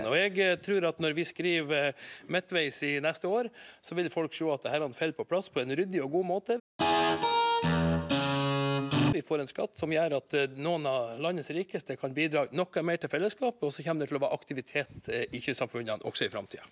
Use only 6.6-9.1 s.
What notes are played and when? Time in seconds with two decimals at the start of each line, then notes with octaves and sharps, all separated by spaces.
6.81 E4 G#4
7.23 A#4
7.64 E2
8.11 C#3 C#4
8.92 B2 D3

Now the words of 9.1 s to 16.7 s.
Vi får en skatt som gjør at noen av landets rikeste kan bidra noe mer til fellesskapet, og så kommer det til å være aktivitet i kystsamfunnene også i framtida.